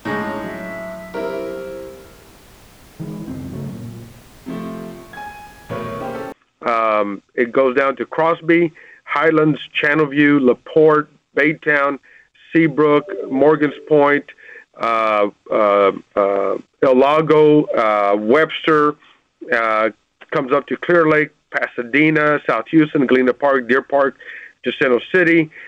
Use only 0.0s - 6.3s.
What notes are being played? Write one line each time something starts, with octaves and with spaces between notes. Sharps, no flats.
A2 D3 G#3 C#4 D#4 G#4 A#5
F#3 E5
C2 E4 A#4 C5
D#3 E3 G#3
C#2 F#2 C4
G2 C#3 F#3 A3
A#2
C3 F3 A3
G#5 G#6
B1 D#3 F#3 A3 B4 C#5
A#3 C#4 E4 G4 C5
A4